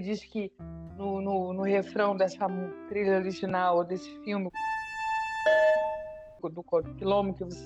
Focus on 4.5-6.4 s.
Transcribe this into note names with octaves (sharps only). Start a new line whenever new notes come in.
A5
D#5